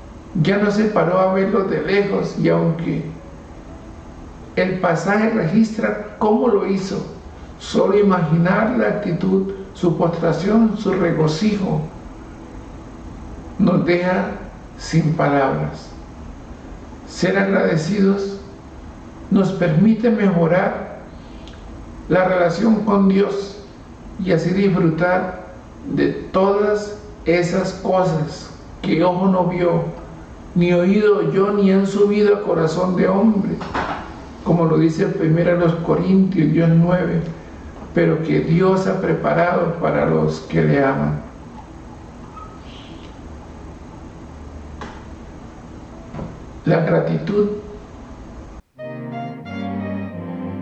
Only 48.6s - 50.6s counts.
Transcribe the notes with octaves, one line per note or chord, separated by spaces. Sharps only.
C3 D#3 A#3 D#5
F5
G2 G3 A#3 C#4 F5
D#5
G2 F3 C4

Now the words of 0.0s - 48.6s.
ya no se paró a verlo de lejos y aunque el pasaje registra cómo lo hizo, solo imaginar la actitud su postración, su regocijo, nos deja sin palabras. Ser agradecidos nos permite mejorar la relación con Dios y así disfrutar de todas esas cosas que ojo no vio, ni oído yo, ni han subido a corazón de hombre, como lo dice primero los Corintios, Dios 9, pero que Dios ha preparado para los que le aman. La gratitud